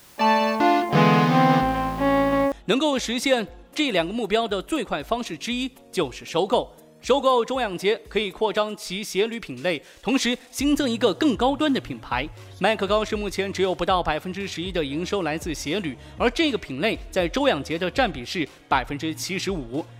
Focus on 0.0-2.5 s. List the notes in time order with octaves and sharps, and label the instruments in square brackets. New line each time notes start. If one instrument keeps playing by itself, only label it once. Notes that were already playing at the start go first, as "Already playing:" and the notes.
[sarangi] A3 [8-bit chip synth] D5 A5
[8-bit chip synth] D4 [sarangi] F4
[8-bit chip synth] D3 E3 B3 [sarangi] G#3
[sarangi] C4
[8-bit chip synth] A1
[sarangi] C#4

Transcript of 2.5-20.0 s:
能够实现这两个目标的最快方式之一就是收购。收购周仰杰可以扩张其鞋履品类，同时新增一个更高端的品牌。麦克高是目前只有不到百分之十一的营收来自鞋履，而这个品类在周仰杰的占比是百分之七十五。